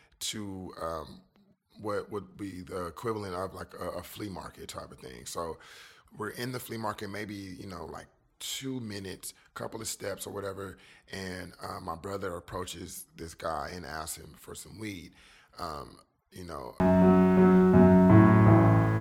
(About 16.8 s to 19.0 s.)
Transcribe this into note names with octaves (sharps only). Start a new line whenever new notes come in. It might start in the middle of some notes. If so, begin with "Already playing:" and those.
Already playing: F#2
F#3
F#3
F#2
A2
A1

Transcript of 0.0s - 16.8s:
to um, what would be the equivalent of like a, a, flea market type of thing. So we're in the flea market, maybe you know like two minutes, couple of steps or whatever, and uh, my brother approaches this guy and asks him for some weed. Um, you know,